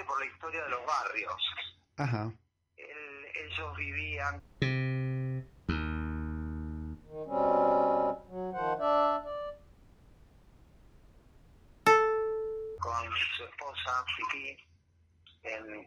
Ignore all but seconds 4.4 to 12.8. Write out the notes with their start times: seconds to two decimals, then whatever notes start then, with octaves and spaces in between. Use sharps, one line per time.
4.62 C3
5.69 D#2
7.05 D#3
7.26 B2 G3 C4 C#4
8.27 F#3
8.53 D#3 F3 C5 F#5
8.79 D4 D5 E5
9.24 D5
11.86 A4